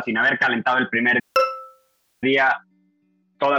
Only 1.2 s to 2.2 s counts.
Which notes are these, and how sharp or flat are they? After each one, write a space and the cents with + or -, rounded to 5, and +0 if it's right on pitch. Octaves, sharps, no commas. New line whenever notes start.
C5 +0 E6 +0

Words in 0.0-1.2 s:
sin haber calentado el primer